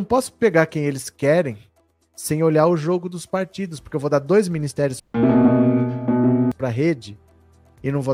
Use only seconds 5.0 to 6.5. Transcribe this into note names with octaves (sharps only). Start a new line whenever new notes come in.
A#2
C3
B2
B2
B2
C3